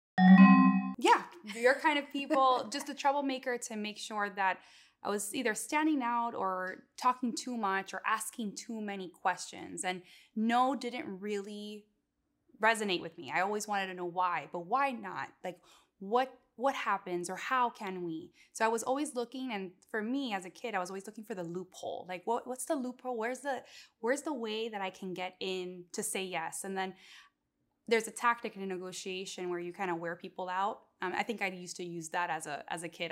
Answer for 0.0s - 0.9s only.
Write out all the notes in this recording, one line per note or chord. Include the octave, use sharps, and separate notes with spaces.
F#3
G3
C4